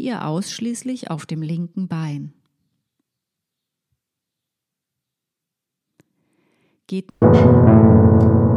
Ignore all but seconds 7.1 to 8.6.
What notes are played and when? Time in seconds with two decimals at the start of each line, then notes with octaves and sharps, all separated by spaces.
7.22 F#1 E2 A2 E3 B3 F#4
7.45 B2
7.67 A2
7.90 F#2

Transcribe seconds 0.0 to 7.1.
ihr ausschließlich auf dem linken Bein. Geht